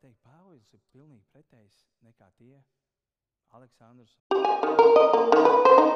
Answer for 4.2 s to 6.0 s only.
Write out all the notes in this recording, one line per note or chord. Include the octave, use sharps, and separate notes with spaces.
G4
G#5
D#3
A#4
D#5
A#3
D#3
B4
C5
D#4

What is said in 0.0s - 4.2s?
teikt, Pāvils ir pilnīgi pretējs nekā tie Aleksandrs